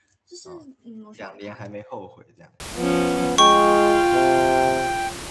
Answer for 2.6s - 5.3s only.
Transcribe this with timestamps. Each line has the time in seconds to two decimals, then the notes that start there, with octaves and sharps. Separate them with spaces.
2.77 F3 B3 C#4
3.38 G#3 F4 G5 C#6
4.14 C3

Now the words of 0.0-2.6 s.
就是嗯，两年还没后悔这样。